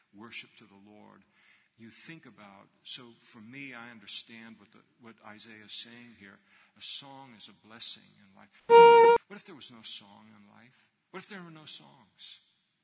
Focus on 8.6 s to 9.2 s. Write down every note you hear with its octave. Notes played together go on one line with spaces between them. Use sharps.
A#4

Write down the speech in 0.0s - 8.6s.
worship to the Lord. You think about, so for me, I understand what, the, what Isaiah is saying here. A song is a blessing in life.